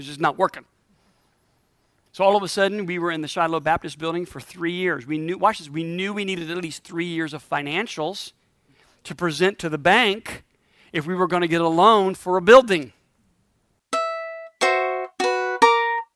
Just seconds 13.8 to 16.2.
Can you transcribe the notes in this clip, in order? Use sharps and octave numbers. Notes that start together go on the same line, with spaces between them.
E5
F#4 C5 E5 C#6
F#4 B4
A#4 A#5 D6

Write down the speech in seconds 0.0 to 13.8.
It's just not working. So all of a sudden, we were in the Shiloh Baptist building for three years. We knew, watch this, we knew we needed at least three years of financials to present to the bank if we were going to get a loan for a building.